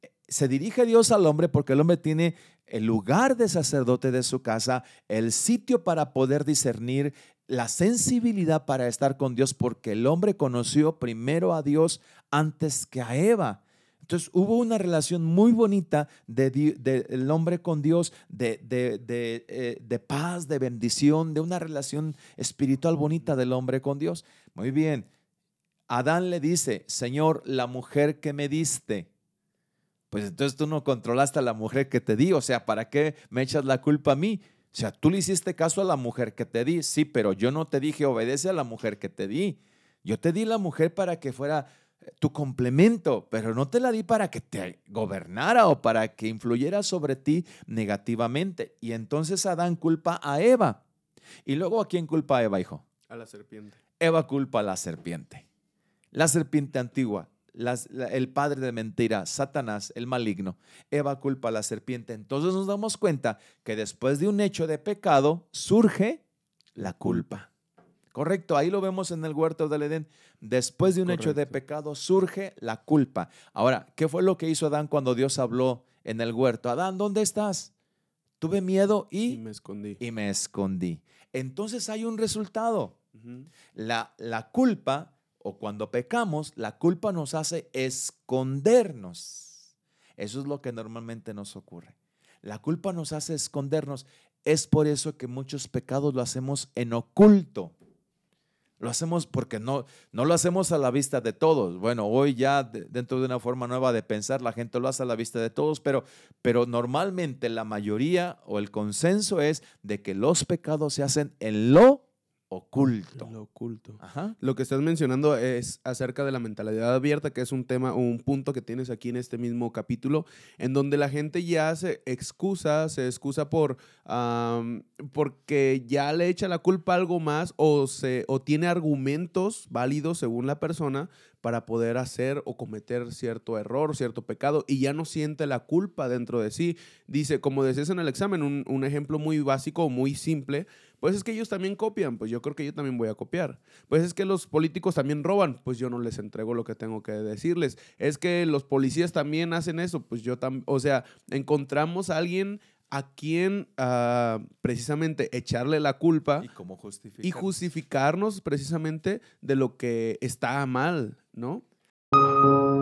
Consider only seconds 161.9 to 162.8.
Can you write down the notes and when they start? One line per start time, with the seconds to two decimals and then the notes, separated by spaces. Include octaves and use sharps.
162.12 C#3 D#6
162.43 C#3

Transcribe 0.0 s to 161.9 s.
se dirige Dios al hombre porque el hombre tiene el lugar de sacerdote de su casa, el sitio para poder discernir, la sensibilidad para estar con Dios, porque el hombre conoció primero a Dios antes que a Eva. Entonces hubo una relación muy bonita del de, hombre con Dios, eh, de, paz, de bendición, de una relación espiritual bonita del hombre con Dios. Muy bien. Adán le dice, Señor, la mujer que me diste, pues entonces tú no controlaste a la mujer que te di, o sea, ¿para qué me echas la culpa a mí? O sea, tú le hiciste caso a la mujer que te di, sí, pero yo no te dije obedece a la mujer que te di. Yo te di la mujer para que fuera eh, tu complemento, pero no te la di para que te gobernara o para que influyera sobre ti negativamente. Y entonces Adán culpa a Eva. Y luego a quién culpa a Eva, hijo? A la serpiente. Eva culpa a la serpiente. La serpiente antigua, el padre de mentira, Satanás, el maligno. Eva culpa a la serpiente. Entonces nos damos cuenta que después de un hecho de pecado surge la culpa. Correcto, ahí lo vemos en el huerto del Edén. Después de un hecho de pecado surge la culpa. Ahora, ¿qué fue lo que hizo Adán cuando Dios habló en el huerto? Adán, ¿dónde estás? Tuve miedo y, me escondí. Y me escondí. Entonces hay un resultado. la, la culpa o cuando pecamos, la culpa nos hace escondernos. Eso es lo que normalmente nos ocurre. La culpa nos hace escondernos. Es por eso que muchos pecados lo hacemos en oculto. Lo hacemos porque no, no lo hacemos a la vista de todos. Bueno, hoy ya dentro de una forma nueva de pensar, la gente lo hace a la vista de todos, pero, pero normalmente la mayoría o el consenso es de que los pecados se hacen en lo oculto. Lo oculto. Lo que estás mencionando es acerca de la mentalidad abierta, que es un tema o un punto que tienes aquí en este mismo capítulo, en donde la gente ya se excusa, se excusa por porque ya le echa la culpa a algo más o, se, o tiene argumentos válidos según la persona para poder hacer o cometer cierto error, cierto pecado, y ya no siente la culpa dentro de sí. Dice, como decías en el examen, un, un ejemplo muy básico, muy simple, pues es que ellos también copian, pues yo creo que yo también voy a copiar. Pues es que los políticos también roban, pues yo no les entrego lo que tengo que decirles. Es que los policías también hacen eso, pues yo también, o sea, encontramos a alguien a quien ah, precisamente echarle la culpa ¿Y, cómo y justificarnos precisamente de lo que está mal, ¿no?